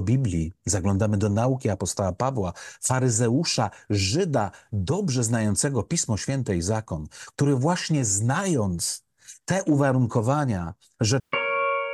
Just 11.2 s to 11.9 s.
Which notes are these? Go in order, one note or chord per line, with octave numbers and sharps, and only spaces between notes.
A#4 C#5